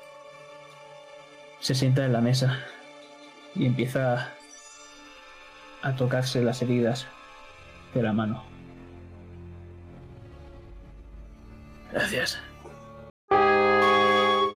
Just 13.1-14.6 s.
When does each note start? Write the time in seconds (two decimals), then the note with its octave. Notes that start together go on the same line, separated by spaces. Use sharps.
13.31 G#2 G4 G#4
13.82 C#6